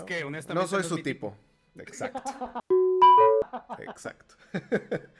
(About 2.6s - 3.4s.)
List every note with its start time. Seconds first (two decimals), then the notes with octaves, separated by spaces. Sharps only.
2.70 F#4
3.02 B5
3.17 A4 C#5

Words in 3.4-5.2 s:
Exacto.